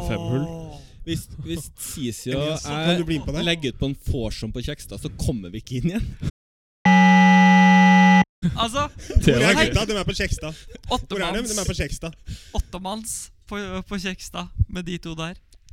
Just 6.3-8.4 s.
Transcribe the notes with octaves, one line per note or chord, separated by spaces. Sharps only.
F#3 G#5 B6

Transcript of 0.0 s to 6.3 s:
fem hull. Hvis, hvis Sisi og Elias, kan du bli med på legger ut på en vorsom på Kjekstad, så kommer vi ikke inn igjen.